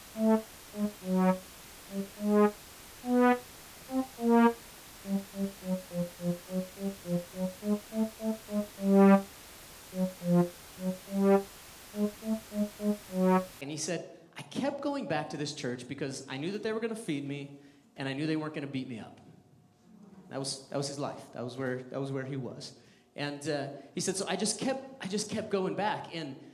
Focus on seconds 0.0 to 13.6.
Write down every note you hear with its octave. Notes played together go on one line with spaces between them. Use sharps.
A3
G#3
F#3
G3
G#3
B3
C4
A#3
G3
G3
F#3
F3
F3
F#3
G3
F3
F#3
G#3
A3
A3
G#3
G3
F#3
F3
F#3
G3
G#3
A3
G#3
G#3
F#3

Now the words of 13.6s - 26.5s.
And he said, I kept going back to this church because I knew that they were going to feed me, and I knew they weren't going to beat me up. That was, that was his life. That was where, that was where he was. And uh, he said, so I just kept, I just kept going back. And,